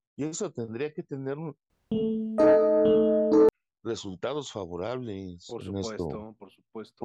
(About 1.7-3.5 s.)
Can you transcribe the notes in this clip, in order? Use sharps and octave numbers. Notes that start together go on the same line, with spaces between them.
A3
D#4 A4 D#5
A3
D#4 A4